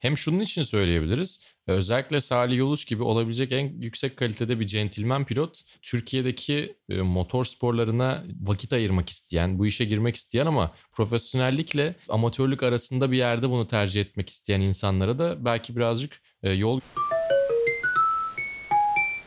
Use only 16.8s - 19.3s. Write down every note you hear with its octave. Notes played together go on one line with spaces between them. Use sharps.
D6
E5
C#5
A#4
C7
F#6
E6
C#7
G#5
D7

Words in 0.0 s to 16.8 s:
Hem şunun için söyleyebiliriz. Özellikle Salih Yoluç gibi olabilecek en yüksek kalitede bir centilmen pilot Türkiye'deki e, motor sporlarına vakit ayırmak isteyen, bu işe girmek isteyen ama profesyonellikle amatörlük arasında bir yerde bunu tercih etmek isteyen insanlara da belki birazcık e, yol